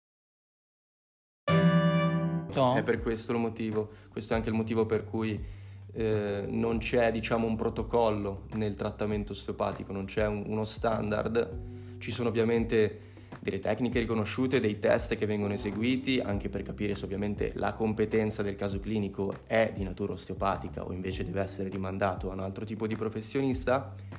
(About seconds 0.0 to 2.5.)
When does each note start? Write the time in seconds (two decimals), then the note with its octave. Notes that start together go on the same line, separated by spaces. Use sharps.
1.48 F2 E3 G3 D5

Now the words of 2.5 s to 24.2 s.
Esatto. È per questo il motivo, questo è anche il motivo per cui eh, non c'è diciamo un protocollo nel trattamento osteopatico, non c'è un, uno standard, ci sono ovviamente delle tecniche riconosciute, dei test che vengono eseguiti anche per capire se ovviamente la competenza del caso clinico è di natura osteopatica o invece deve essere rimandato a un altro tipo di professionista